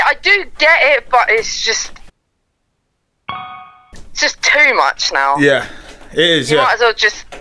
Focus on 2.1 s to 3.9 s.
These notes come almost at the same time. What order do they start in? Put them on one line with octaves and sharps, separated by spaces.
C#6 F#5 D#6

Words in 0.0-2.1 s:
I do get it, but it's just